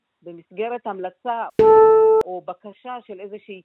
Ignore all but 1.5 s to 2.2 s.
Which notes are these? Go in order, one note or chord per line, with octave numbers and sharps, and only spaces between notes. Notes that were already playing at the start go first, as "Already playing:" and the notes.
A4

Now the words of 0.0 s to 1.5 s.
במסגרת המלצה